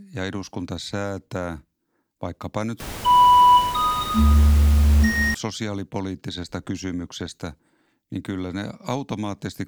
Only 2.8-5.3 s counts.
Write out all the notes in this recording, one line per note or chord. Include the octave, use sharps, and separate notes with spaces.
B5
D#6
D2
A#6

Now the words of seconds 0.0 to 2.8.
ja eduskunta säätää vaikkapa nyt